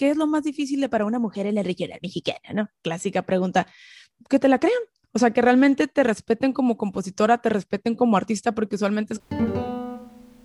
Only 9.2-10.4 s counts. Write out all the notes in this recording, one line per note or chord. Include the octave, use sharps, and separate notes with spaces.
D4
A#3
G3
B3